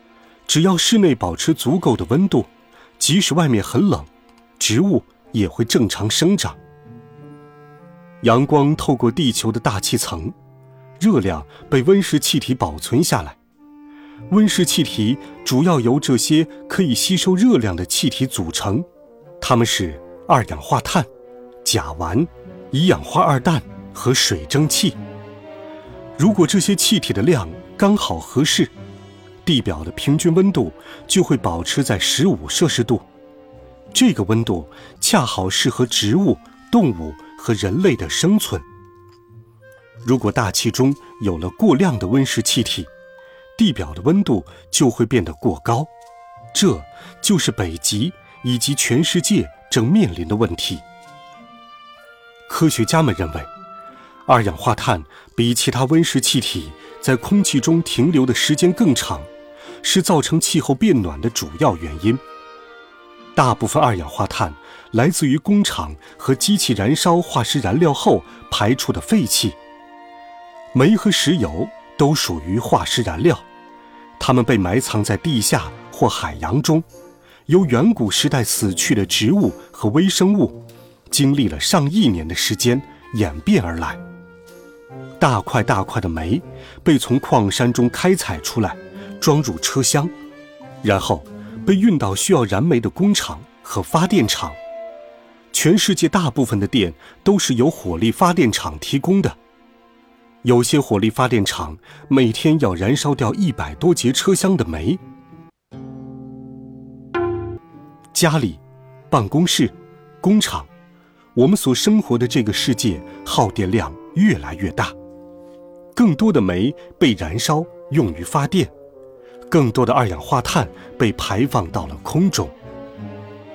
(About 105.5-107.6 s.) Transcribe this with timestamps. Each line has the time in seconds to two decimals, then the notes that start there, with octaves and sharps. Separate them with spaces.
105.71 D2 C3
107.15 D#2 G#2 F4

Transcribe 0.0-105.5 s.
只要室内保持足够的温度，即使外面很冷，植物也会正常生长。阳光透过地球的大气层，热量被温室气体保存下来。温室气体主要由这些可以吸收热量的气体组成，它们是二氧化碳、甲烷、一氧化二氮和水蒸气。如果这些气体的量刚好合适，地表的平均温度就会保持在十五摄氏度。这个温度恰好适合植物、动物和人类的生存。如果大气中有了过量的温室气体，地表的温度就会变得过高。这就是北极以及全世界正面临的问题。科学家们认为。二氧化碳比其他温室气体在空气中停留的时间更长，是造成气候变暖的主要原因。大部分二氧化碳来自于工厂和机器燃烧化石燃料后排出的废气。煤和石油都属于化石燃料，它们被埋藏在地下或海洋中，由远古时代死去的植物和微生物，经历了上亿年的时间演变而来。大块大块的煤被从矿山中开采出来，装入车厢，然后被运到需要燃煤的工厂和发电厂。全世界大部分的电都是由火力发电厂提供的。有些火力发电厂每天要燃烧掉一百多节车厢的煤。